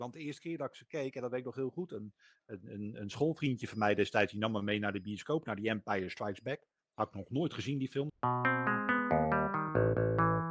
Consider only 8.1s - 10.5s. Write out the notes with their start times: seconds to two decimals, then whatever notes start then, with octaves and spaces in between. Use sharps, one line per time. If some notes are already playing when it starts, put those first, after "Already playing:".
8.23 B2
8.45 C4
8.67 G#3
8.89 B3
9.11 D#2
9.32 G3
9.54 D#3
9.75 A1
9.97 A1
10.19 E3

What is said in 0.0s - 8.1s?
Want de eerste keer dat ik ze keek, en dat weet ik nog heel goed, een, een, een, schoolvriendje van mij destijds, die nam me mee naar de bioscoop, naar die Empire Strikes Back. Had ik nog nooit gezien, die film.